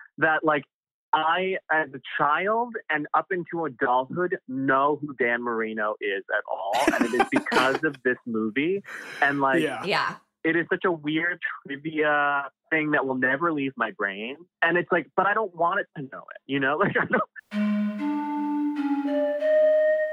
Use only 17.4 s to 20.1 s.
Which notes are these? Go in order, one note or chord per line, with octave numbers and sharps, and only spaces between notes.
G#3
D4
C#4
D5
D#5